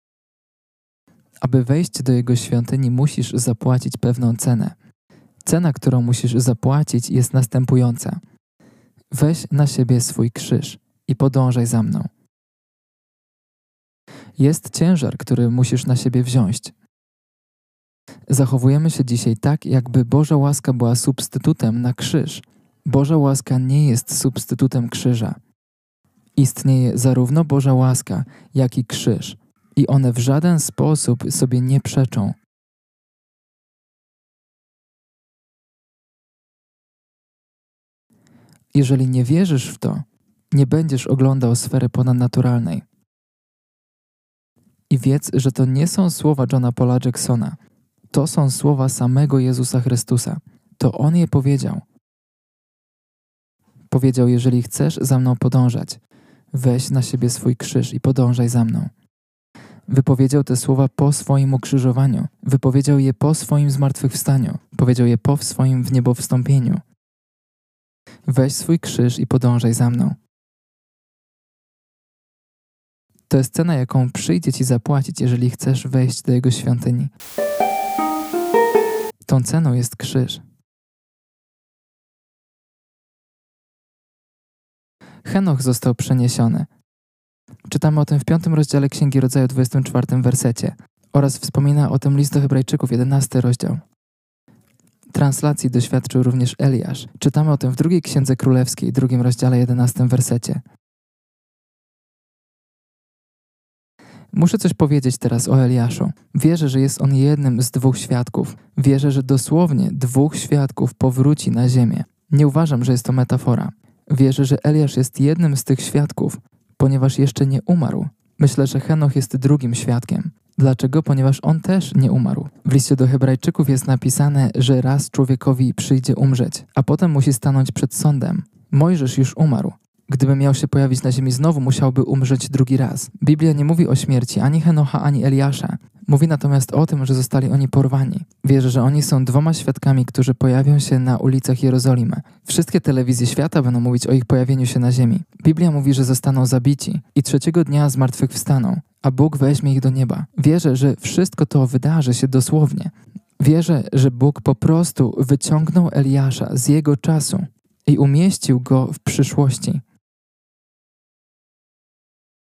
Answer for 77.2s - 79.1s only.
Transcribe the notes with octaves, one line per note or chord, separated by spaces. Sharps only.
D5
G5
D#4
F4
A#4
A4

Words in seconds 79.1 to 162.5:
Tą ceną jest krzyż. Henoch został przeniesiony. Czytamy o tym w piątym rozdziale Księgi Rodzaju 24 wersecie oraz wspomina o tym list do Hebrajczyków 11 rozdział. Translacji doświadczył również Eliasz. Czytamy o tym w drugiej Księdze Królewskiej, drugim rozdziale 11 wersecie. Muszę coś powiedzieć teraz o Eliaszu. Wierzę, że jest on jednym z dwóch świadków. Wierzę, że dosłownie dwóch świadków powróci na ziemię. Nie uważam, że jest to metafora. Wierzę, że Eliasz jest jednym z tych świadków, ponieważ jeszcze nie umarł. Myślę, że Henoch jest drugim świadkiem. Dlaczego? Ponieważ on też nie umarł. W liście do Hebrajczyków jest napisane, że raz człowiekowi przyjdzie umrzeć, a potem musi stanąć przed sądem. Mojżesz już umarł. Gdyby miał się pojawić na ziemi znowu, musiałby umrzeć drugi raz. Biblia nie mówi o śmierci ani Henocha, ani Eliasza. Mówi natomiast o tym, że zostali oni porwani. Wierzę, że oni są dwoma świadkami, którzy pojawią się na ulicach Jerozolimy. Wszystkie telewizje świata będą mówić o ich pojawieniu się na ziemi. Biblia mówi, że zostaną zabici i trzeciego dnia zmartwychwstaną, a Bóg weźmie ich do nieba. Wierzę, że wszystko to wydarzy się dosłownie. Wierzę, że Bóg po prostu wyciągnął Eliasza z jego czasu i umieścił go w przyszłości.